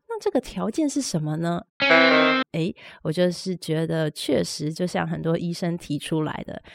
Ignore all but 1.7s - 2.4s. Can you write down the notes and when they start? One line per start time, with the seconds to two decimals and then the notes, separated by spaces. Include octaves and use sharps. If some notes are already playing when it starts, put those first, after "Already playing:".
1.82 C#4
1.90 E3 C4
2.11 D#3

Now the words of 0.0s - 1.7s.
那这个条件是什么呢？